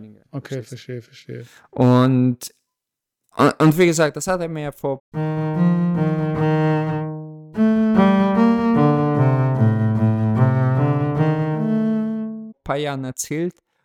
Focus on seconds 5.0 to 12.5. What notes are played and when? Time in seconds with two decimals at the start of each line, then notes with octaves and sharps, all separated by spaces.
5.15 D#3
5.55 F3
5.95 D#3
6.36 D#3
7.55 A3
7.96 G3
8.35 A#3
8.75 D3
9.16 C3
9.56 A2
9.96 A2
10.36 C3
10.76 D3
11.16 D#3
11.56 A3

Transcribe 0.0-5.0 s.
weniger. Okay, verstehe, verstehe. Und Und, und, wie gesagt, das hat er mir vor